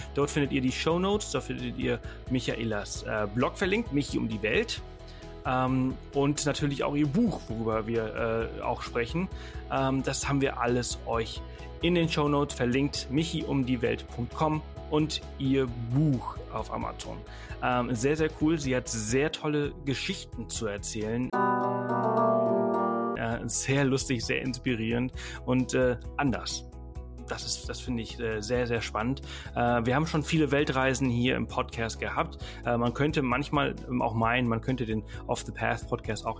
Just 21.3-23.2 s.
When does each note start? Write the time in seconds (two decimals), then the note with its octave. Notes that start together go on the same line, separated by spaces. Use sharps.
21.33 B2 G3 B3
21.61 B2 G3
21.89 B2 G3 A#3
22.03 A3
22.17 B2 G3 A#3
22.46 A#2 G3
22.74 A#2 G3 A#3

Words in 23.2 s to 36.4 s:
Äh, sehr lustig, sehr inspirierend und äh, anders das ist, das finde ich äh, sehr, sehr spannend. Äh, wir haben schon viele Weltreisen hier im Podcast gehabt. Äh, man könnte manchmal ähm, auch meinen, man könnte den Off the Path Podcast auch